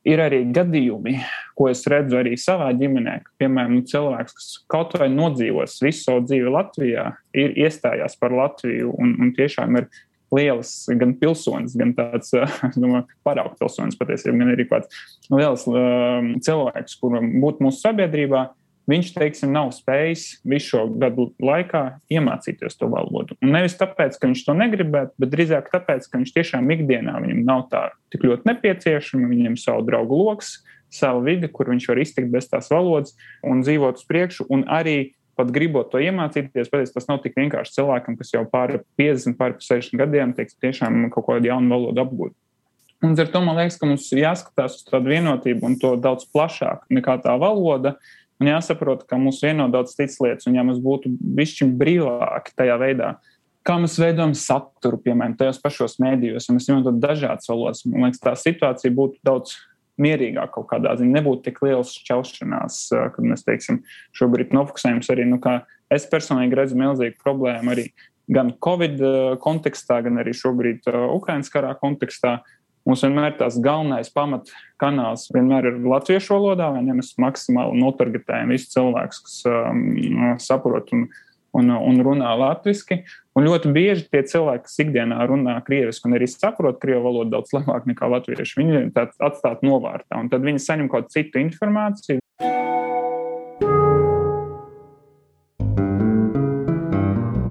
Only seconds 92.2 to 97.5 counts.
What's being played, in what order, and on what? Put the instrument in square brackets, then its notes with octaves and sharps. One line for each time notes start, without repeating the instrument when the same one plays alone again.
[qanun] E3 B3 D4 [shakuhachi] F#5
[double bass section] F2 B2 D3 [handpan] G#4
[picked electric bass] G#1
G2
A2
C#3
E3
G2
A#2
B1